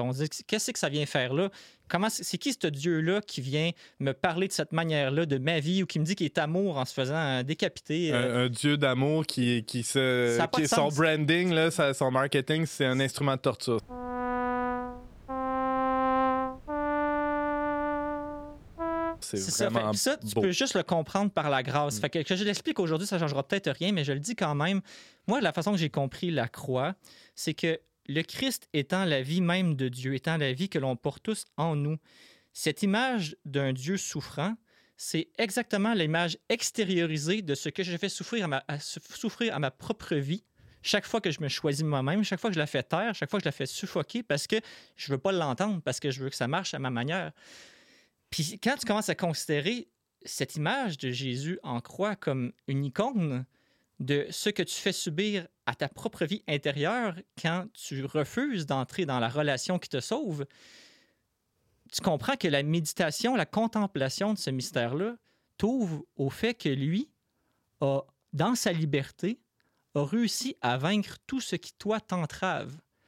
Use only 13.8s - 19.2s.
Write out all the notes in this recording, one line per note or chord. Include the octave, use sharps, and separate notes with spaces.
B3
C4
D4
E4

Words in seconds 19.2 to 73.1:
C'est ça. vraiment Fait que ça, tu beau. peux juste le comprendre par la grâce. Fait que, que je l'explique aujourd'hui, ça changera peut-être rien, mais je le dis quand même. Moi, la façon que j'ai compris la croix, c'est que le Christ étant la vie même de Dieu, étant la vie que l'on porte tous en nous, cette image d'un Dieu souffrant, c'est exactement l'image extériorisée de ce que je fais souffrir à ma, souffrir à ma propre vie. Chaque fois que je me choisis moi-même, chaque fois que je la fais taire, chaque fois que je la fais suffoquer parce que je veux pas l'entendre, parce que je veux que ça marche à ma manière. Puis quand tu commences à considérer cette image de Jésus en croix comme une icône de ce que tu fais subir à ta propre vie intérieure quand tu refuses d'entrer dans la relation qui te sauve, tu comprends que la méditation, la contemplation de ce mystère-là t'ouvre au fait que lui a, dans sa liberté, a réussi à vaincre tout ce qui, toi, t'entrave.